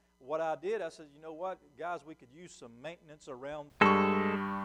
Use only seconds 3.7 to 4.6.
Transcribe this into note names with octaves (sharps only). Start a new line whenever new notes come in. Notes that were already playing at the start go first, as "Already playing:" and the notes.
G2 G3 G#3 A4 C#6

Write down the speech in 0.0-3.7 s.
what I did, I said, you know what, guys, we could use some maintenance around